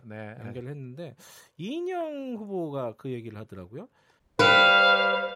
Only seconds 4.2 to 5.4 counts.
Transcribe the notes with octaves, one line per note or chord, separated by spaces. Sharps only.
G3 B4 C5 F5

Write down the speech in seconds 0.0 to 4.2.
네. 연결을 했는데 이인영 후보가 그 얘기를 하더라고요.